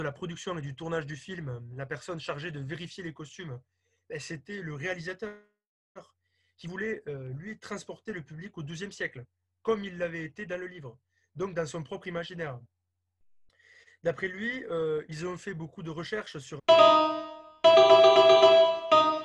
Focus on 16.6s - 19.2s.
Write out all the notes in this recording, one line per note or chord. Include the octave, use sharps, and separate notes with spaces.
E4
D#4
E4
G4
E4
G4
E4
G4
E4
D#4